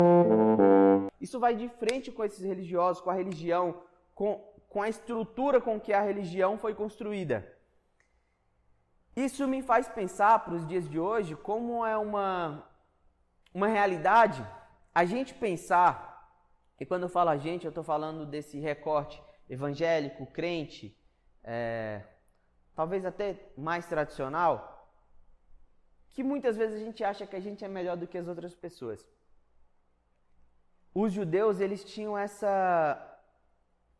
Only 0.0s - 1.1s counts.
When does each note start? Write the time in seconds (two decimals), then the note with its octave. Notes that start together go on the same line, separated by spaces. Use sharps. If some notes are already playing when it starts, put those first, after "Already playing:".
Already playing: F3
0.24 A2
0.58 G2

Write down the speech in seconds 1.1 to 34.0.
Isso vai de frente com esses religiosos, com a religião, com, com a estrutura com que a religião foi construída. Isso me faz pensar para os dias de hoje como é uma, uma realidade a gente pensar, e quando eu falo a gente, eu estou falando desse recorte evangélico, crente, é, talvez até mais tradicional, que muitas vezes a gente acha que a gente é melhor do que as outras pessoas. Os judeus, eles tinham essa